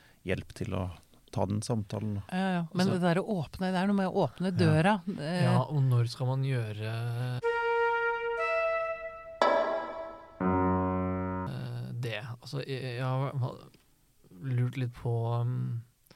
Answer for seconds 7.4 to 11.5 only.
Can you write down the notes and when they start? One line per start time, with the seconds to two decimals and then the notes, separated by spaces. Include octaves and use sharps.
7.42 A#4
8.37 E5
9.42 E4
10.40 F#2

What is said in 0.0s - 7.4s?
hjelp til å ta den samtalen. Ja, ja. Men Altså- det der å åpne, det er noe med å åpne døra. Ja. Ja, og når skal man gjøre